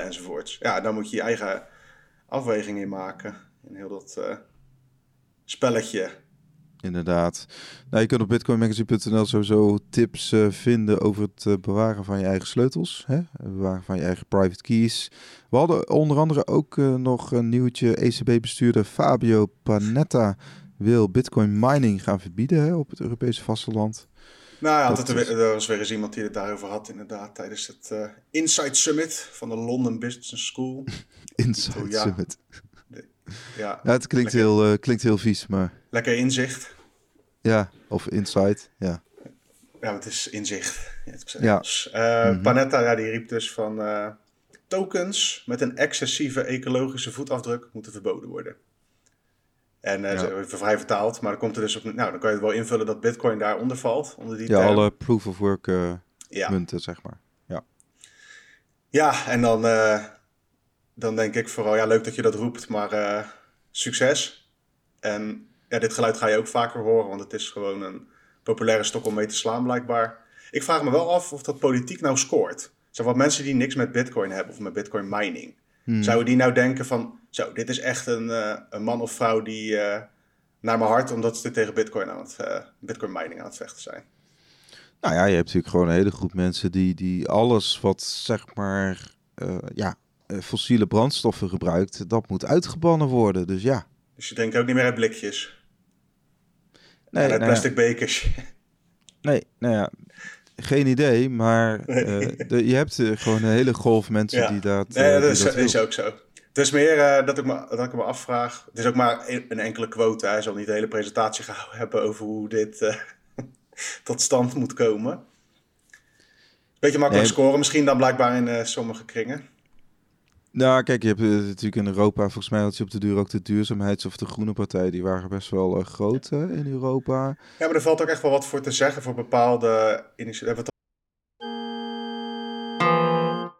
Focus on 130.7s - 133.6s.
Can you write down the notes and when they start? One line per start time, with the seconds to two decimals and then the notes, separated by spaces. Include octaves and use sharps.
131.42 A#3 G#4 G6
132.80 E3 F3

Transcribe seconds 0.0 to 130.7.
enzovoorts. Ja, daar moet je je eigen afweging in maken. In heel dat uh, spelletje. Inderdaad. Nou, je kunt op bitcoinmagazine.nl sowieso tips uh, vinden over het uh, bewaren van je eigen sleutels. Hè? Het bewaren van je eigen private keys. We hadden onder andere ook uh, nog een nieuwtje. ECB-bestuurder Fabio Panetta wil bitcoin mining gaan verbieden hè, op het Europese vasteland. Nou ja, dat er, er, was weer eens iemand die het daarover had inderdaad tijdens het Insight Summit van de London Business School. Insight ja. Summit. Ja, ja het klinkt heel, klinkt heel vies, maar... Lekker inzicht. Ja, of insight, ja. Ja, het is inzicht. Ja. Het uh, mm -hmm. Panetta, ja, die riep dus van... Uh, tokens met een excessieve ecologische voetafdruk moeten verboden worden. En uh, ja. vrij vertaald, maar dan komt er dus op... Nou, dan kan je het wel invullen dat bitcoin daaronder valt. Onder die ja, term. alle proof-of-work ja. munten, zeg maar. Ja, ja en dan, dan denk ik vooral... Ja, leuk dat je dat roept, maar succes. En ja, dit geluid ga je ook vaker horen, want het is gewoon een populaire stok om mee te slaan blijkbaar. Ik vraag me wel af of dat politiek nou scoort. Zo wat mensen die niks met bitcoin hebben of met bitcoin mining. Hmm. Zouden die nou denken van, zo, dit is echt een, uh, een man of vrouw die uh, naar mijn hart, omdat ze tegen bitcoin, aan het, uh, bitcoin mining aan het vechten zijn. Nou ja, je hebt natuurlijk gewoon een hele groep mensen die, die alles wat zeg maar, ja, fossiele brandstoffen gebruikt, dat moet uitgebannen worden. Dus ja. Dus je denkt ook niet meer uit blikjes? Nee, uit nou plastic bekers. Nee, nou ja, geen idee, maar uh, de, je hebt uh, gewoon een hele golf mensen die dat. Nee, uh, dat, is, dat is, ook zo. Het is meer dat, ik me, dat ik me afvraag. Het is ook maar een enkele quote. Hij zal niet de hele presentatie gehouden hebben over hoe dit tot stand moet komen. Beetje makkelijk nee, scoren, misschien dan blijkbaar in sommige kringen. Nou, kijk, je hebt natuurlijk in Europa, volgens mij had je op de duur ook de duurzaamheids- of de groene partij, die waren best wel uh, groot in Europa. Ja, maar er valt ook echt wel wat voor te zeggen voor bepaalde initiatieven. Daar hebben we